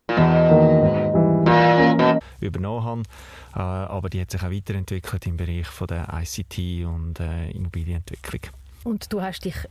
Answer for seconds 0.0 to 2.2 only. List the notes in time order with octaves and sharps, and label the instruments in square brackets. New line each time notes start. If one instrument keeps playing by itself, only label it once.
[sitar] A#2
[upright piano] E2 [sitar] B2
[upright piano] D#3 A#3
G#2
E3 G3
[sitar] A#2 [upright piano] E3
[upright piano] A#3 C#4
[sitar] B2